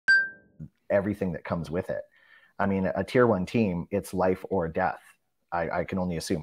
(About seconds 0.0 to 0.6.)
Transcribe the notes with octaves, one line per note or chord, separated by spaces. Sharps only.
G6